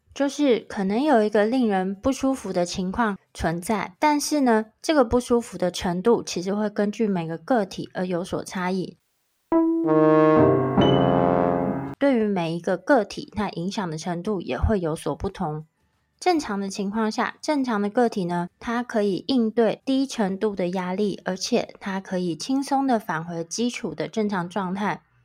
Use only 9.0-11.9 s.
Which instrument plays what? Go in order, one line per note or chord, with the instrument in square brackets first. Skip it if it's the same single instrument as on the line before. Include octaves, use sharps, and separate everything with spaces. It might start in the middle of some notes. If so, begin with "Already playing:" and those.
[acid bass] E4
[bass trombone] D#3
[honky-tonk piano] G1 C3
[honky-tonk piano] C2 C#3 F#7 [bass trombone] F2 [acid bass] G3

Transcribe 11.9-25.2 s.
对于每一个个体，它影响的程度也会有所不同。正常的情况下，正常的个体呢，它可以应对低程度的压力，而且它可以轻松的返回基础的正常状态。